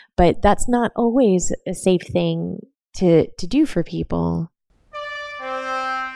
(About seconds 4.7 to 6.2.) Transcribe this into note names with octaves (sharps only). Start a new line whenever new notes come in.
D5
C4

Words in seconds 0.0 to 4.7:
but that's not always a safe thing to to do for people